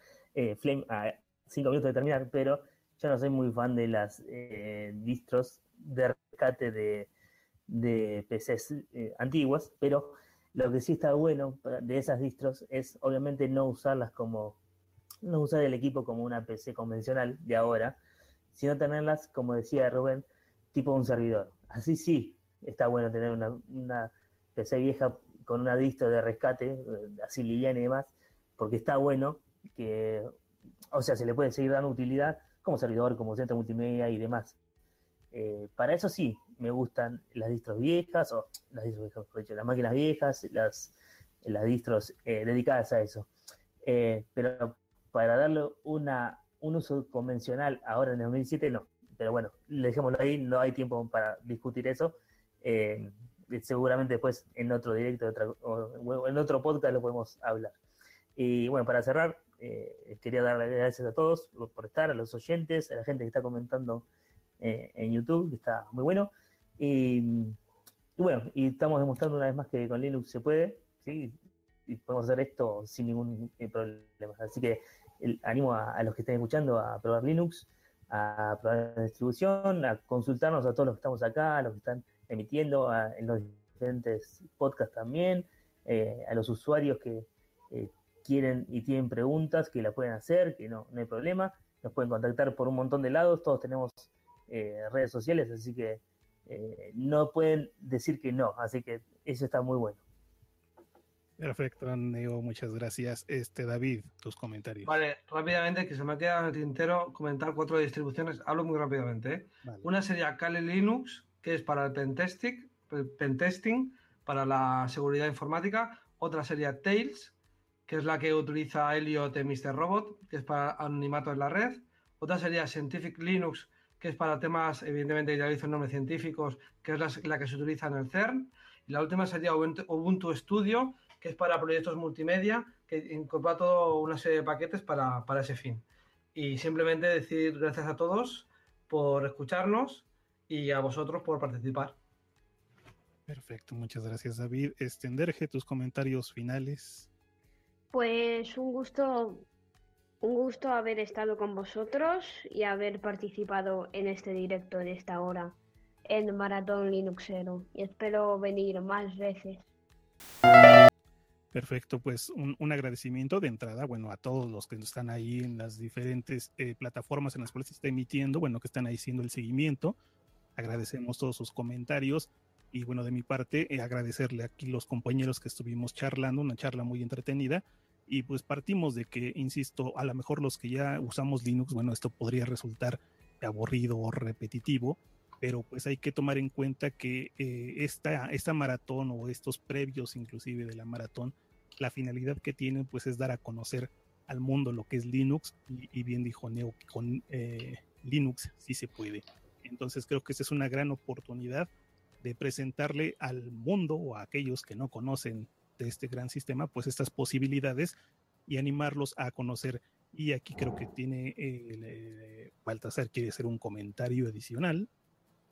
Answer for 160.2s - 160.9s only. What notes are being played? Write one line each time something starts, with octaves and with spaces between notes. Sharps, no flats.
B2 F5
E5
D5
E5